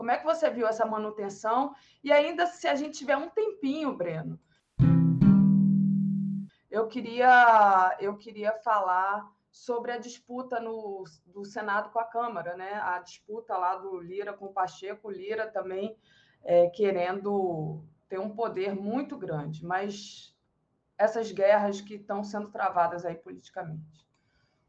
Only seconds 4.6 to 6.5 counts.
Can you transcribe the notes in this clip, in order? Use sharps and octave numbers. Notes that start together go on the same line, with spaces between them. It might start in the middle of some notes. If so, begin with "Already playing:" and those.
C3 E3 C4
D#3 G3 C4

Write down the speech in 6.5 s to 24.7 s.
eu queria, eu queria falar sobre a disputa no, do Senado com a Câmara, né? A disputa lá do Lira com o Pacheco, Lira também é, querendo ter um poder muito grande, mas essas guerras que estão sendo travadas aí politicamente.